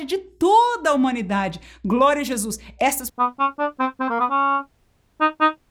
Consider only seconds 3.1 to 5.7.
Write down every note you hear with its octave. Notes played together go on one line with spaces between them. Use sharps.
B3
C#4
D4
C4
C4
A#3
B3
C#4
D#4
D#4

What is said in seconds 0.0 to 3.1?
de toda a humanidade. Glória a Jesus. Estas